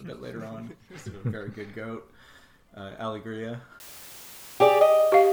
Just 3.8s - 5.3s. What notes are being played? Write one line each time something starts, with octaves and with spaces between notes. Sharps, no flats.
G4 G#4 D5
D#5
G4 F5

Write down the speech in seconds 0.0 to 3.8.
bit later on. It's a very good goat, uh, Alegria.